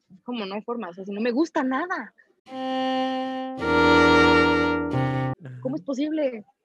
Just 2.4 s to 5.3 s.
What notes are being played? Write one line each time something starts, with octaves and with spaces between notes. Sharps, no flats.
C4
E2 D4 A#4
C3